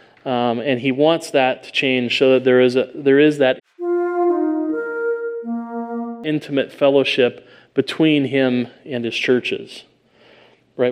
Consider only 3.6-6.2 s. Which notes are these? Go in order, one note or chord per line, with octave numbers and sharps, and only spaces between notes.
F4
D#4
A#4
A#3